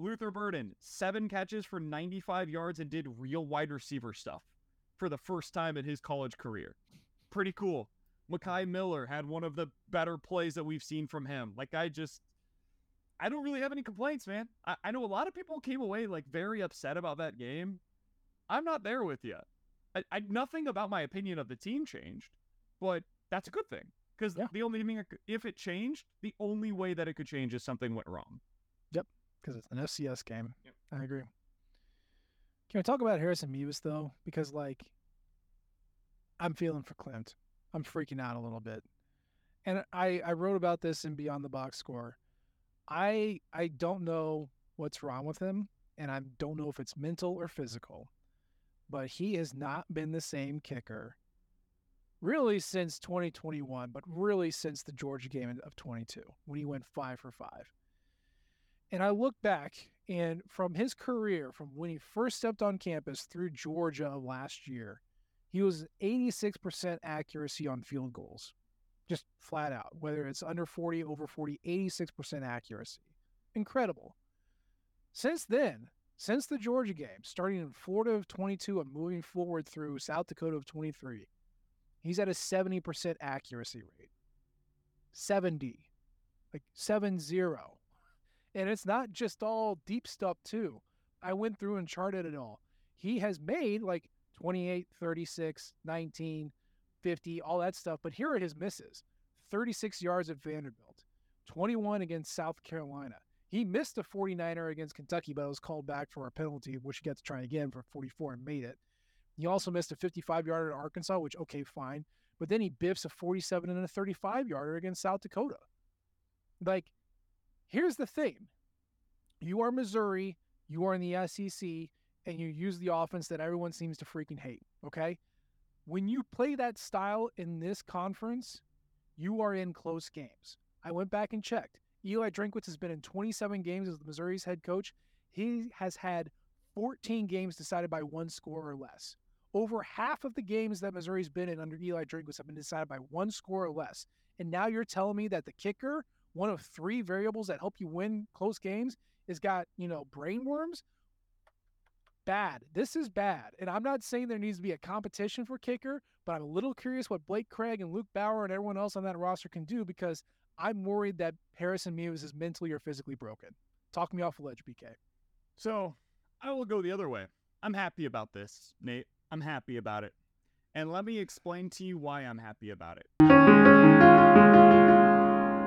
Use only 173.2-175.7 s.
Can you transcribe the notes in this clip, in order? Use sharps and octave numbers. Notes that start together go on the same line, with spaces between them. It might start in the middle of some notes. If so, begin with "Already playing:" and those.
Already playing: D#3
C#4
G#3
C#4
D#3
F4
F4
G#3
F4
F4
F4